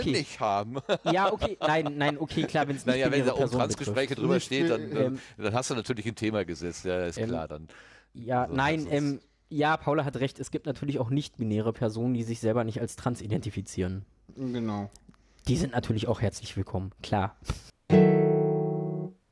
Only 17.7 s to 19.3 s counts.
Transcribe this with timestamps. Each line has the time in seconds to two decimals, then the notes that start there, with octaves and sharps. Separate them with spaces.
17.90 D#3 F#3 E4 A4 E5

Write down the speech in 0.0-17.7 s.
hier nicht haben. Ja, okay, nein, nein, okay, klar, wenn es nicht Naja, wenn da um Personen Transgespräche drüber steht, dann, äh, ähm, dann hast du natürlich ein Thema gesetzt. Ja, ist Ähm, klar. Dann. Ja, Also, nein, ähm, ja, Paula hat recht, es gibt natürlich auch nicht-binäre Personen, die sich selber nicht als trans identifizieren. Genau, Die sind natürlich auch herzlich willkommen, klar.